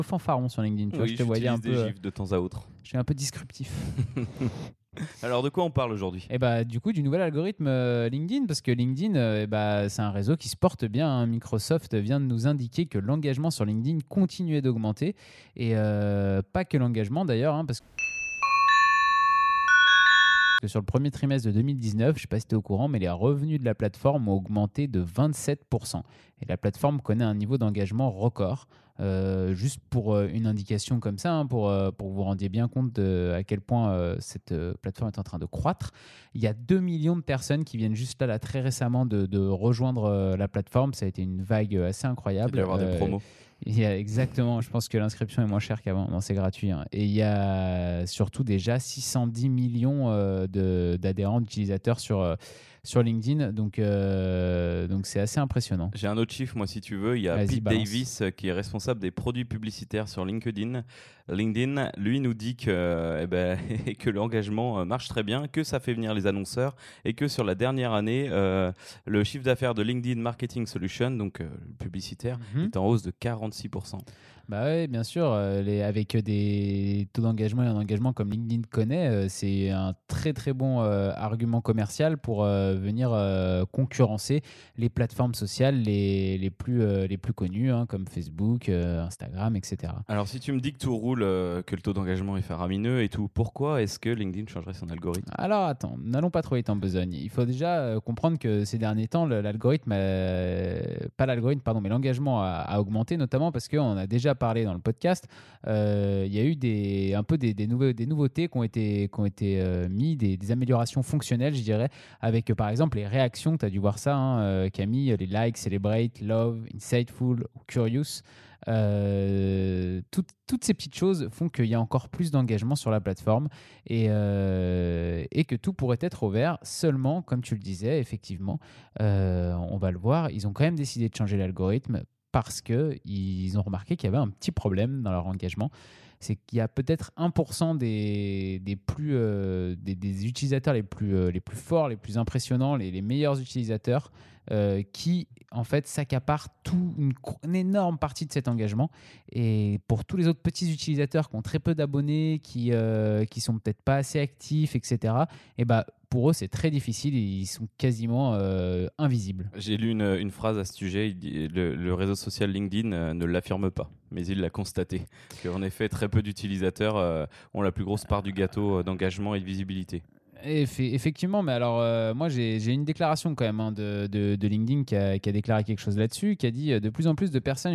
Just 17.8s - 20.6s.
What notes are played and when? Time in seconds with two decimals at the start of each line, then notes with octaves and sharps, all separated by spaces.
17.99 E7
18.43 C#6
18.68 A6
19.68 F#6
19.87 G#6
20.06 A6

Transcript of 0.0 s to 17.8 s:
fanfaron sur LinkedIn. Tu vois, je te voyais un peu. Des gifs de temps à autre. Je suis un peu disruptif. Alors, de quoi on parle aujourd'hui? Eh bah, du coup, du nouvel algorithme LinkedIn, parce que LinkedIn, eh bah, c'est un réseau qui se porte bien. Hein. Microsoft vient de nous indiquer que l'engagement sur LinkedIn continuait d'augmenter. Et pas que l'engagement d'ailleurs, hein, parce